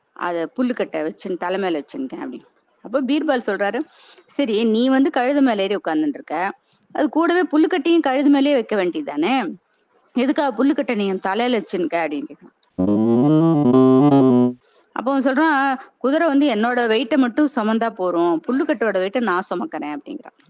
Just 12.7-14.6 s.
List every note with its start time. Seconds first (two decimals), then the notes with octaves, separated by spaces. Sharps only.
12.78 F#2
12.87 G#2
12.97 A2
13.06 A#2
13.16 B2
13.23 D3
13.28 D#3
13.41 E3
13.54 D3
13.64 B2
13.73 C3
14.01 D3
14.11 C#3
14.21 C3
14.31 B2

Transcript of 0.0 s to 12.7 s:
அதை புல்லுக்கட்டை வச்சுன்னு தலை மேலே வச்சுருக்கேன் அப்படின்னு. அப்போ பீர்பால் சொல்றாரு சரி நீ வந்து கழுத மேலே ஏறி உட்காந்துட்டு இருக்க. அது கூடவே புல்லுக்கட்டையும் கழுது மேலேயே வைக்க வேண்டியதானே எதுக்காக புல்லுக்கட்டை நீ தலையில வச்சுனுக்க அப்படின்னு